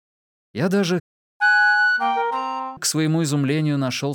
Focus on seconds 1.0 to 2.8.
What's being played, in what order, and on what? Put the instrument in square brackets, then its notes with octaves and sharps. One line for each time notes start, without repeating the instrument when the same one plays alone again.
[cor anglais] G#5 [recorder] F#6
[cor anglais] A#3 [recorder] G5
[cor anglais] A#4
[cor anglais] C4 [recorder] A#5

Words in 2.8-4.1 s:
к своему изумлению, нашел